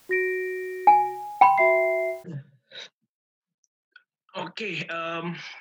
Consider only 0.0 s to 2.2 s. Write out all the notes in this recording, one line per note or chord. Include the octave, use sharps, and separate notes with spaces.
F#4 A#6 D7
G#5
G5 B5 C6
F#4 E5 C7